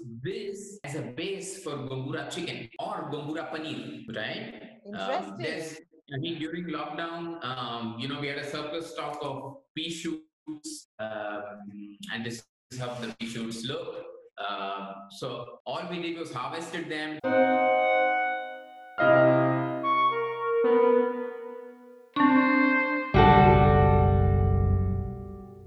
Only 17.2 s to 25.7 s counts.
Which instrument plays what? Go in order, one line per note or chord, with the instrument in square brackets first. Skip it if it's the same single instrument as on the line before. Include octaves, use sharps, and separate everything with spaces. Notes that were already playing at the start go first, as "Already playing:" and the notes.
[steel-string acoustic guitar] C4 D#4 C5 [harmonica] F#5
[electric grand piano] C3 E4 D#5 F5 F6
[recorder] C#6
A#4
[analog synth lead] B3
[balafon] C4 C#6 [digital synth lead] D4 [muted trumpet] C5
[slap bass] F#1 B1 F#2 [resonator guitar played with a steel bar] G3 F#4 A4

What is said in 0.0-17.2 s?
this as a base for gongura chicken or gongura paneer, right? Interesting. I mean, during lockdown, um, you know, we had a surplus stock of pea shoots, um, and this is how the pea shoots look. Uh, so all we did was harvested them.